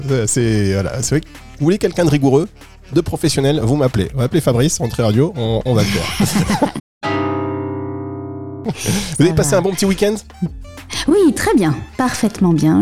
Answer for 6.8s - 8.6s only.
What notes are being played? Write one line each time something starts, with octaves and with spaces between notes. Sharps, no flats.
G2 C3 D#4 G5 G#5